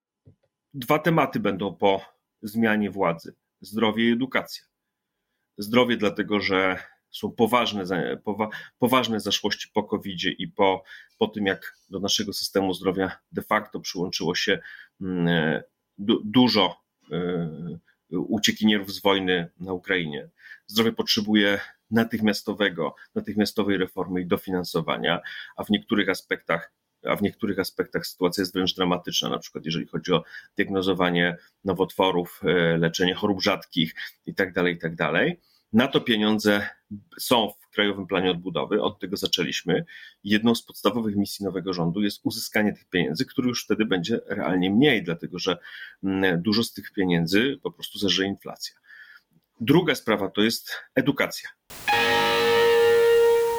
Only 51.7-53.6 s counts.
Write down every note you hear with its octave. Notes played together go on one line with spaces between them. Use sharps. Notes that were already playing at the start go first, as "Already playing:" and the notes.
A#4 G#5